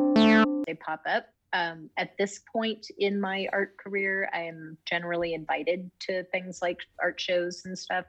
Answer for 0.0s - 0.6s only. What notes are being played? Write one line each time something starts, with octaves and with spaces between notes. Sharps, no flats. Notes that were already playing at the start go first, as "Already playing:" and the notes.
Already playing: C4 D4
A3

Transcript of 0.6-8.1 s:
they pop up. Um, at this point in my art career, I am generally invited to things like art shows and stuff.